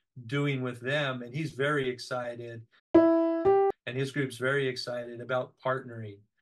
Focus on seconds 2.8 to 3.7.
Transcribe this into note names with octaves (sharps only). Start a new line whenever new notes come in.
E4
G4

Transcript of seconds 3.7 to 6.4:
and his group's very excited about partnering.